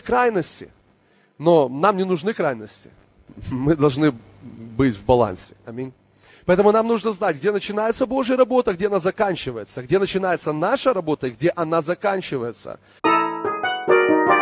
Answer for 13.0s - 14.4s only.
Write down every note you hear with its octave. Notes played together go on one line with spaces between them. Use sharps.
E4 A4 A#5 D#6
G#4
F#5
F#4 G#4 A#4 D5
D#4
F4 G4 D5